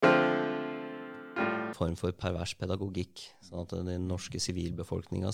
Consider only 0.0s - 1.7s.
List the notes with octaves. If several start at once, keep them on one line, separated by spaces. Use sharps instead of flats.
D3 F3 A3 C4 F4
A2 G3 F4